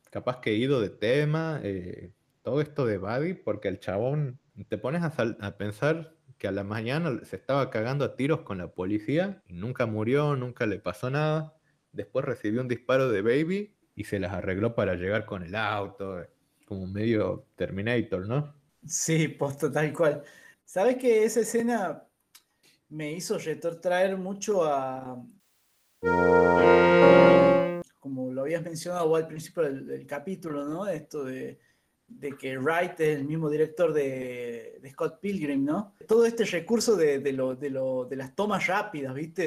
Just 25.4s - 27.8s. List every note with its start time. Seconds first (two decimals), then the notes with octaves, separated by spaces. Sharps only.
26.04 F2 A#4
26.59 F3
27.02 C2 C#4